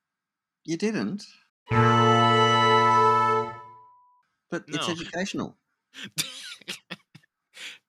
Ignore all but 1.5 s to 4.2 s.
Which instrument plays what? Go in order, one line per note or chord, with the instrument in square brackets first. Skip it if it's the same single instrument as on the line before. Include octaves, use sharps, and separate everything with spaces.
[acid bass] A#2 [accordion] A4 [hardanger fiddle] B5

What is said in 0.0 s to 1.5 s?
you didn't,